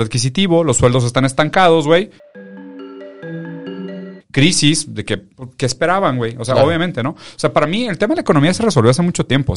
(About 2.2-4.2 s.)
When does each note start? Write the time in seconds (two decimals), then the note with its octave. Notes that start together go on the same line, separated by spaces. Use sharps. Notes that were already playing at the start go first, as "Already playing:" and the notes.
Already playing: D5
2.35 G3 B4
2.57 C#4
2.79 G4
3.01 D5
3.23 E3 B4
3.45 C#4
3.67 F#3 G4
3.88 D5